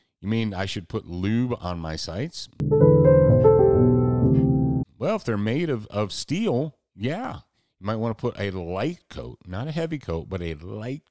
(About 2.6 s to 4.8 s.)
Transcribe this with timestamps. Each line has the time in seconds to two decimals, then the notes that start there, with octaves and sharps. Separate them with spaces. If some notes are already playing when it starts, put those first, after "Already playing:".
Already playing: E1 E2 D3
2.71 A4
2.81 E1 E2 D3 B4
3.04 C5
3.27 B1 B2 C5
3.44 A4
3.59 G4
3.74 B1 B2
4.22 D2 C3 E3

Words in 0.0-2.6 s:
You mean I should put lube on my sights?